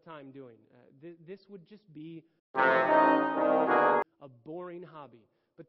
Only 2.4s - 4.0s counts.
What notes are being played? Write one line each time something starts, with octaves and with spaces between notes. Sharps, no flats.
A1 F2 C3
A1 C#4 D#4
C2 D#3
B2 D3 A#3 F#4 G#4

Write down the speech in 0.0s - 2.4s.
time doing. Uh, th- this would just be